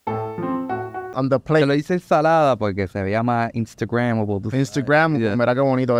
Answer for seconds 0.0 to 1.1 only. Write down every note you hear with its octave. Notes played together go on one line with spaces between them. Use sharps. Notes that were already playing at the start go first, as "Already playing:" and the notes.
A2 A4
F3 C4
A2 F#4
F#4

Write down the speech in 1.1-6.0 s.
on the Te plate. lo hice ensalada porque se veía más Instagramable. Instagram, Yeah. mira qué bonito